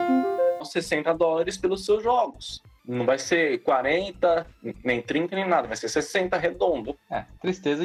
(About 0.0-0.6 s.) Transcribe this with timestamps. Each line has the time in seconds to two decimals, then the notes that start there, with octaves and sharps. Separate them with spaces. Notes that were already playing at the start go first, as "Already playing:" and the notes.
Already playing: F4
0.08 C4
0.23 G4
0.38 C5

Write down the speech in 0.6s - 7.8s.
os 60 dólares pelos seus jogos. Não vai ser 40, nem 30, nem nada, vai ser 60 redondo. É, tristeza